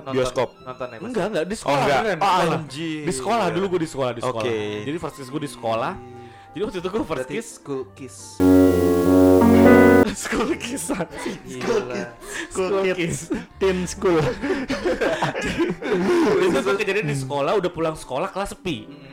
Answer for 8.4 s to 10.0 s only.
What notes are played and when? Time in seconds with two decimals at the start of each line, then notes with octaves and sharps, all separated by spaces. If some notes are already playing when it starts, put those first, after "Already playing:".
Already playing: F#2 C#4
8.69 F2
9.05 F#2
9.41 F#2 A#3
9.65 B3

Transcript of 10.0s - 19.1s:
school kiss. Gila. School kids, teen school. itu tuh kejadian di sekolah udah pulang sekolah kelas sepi.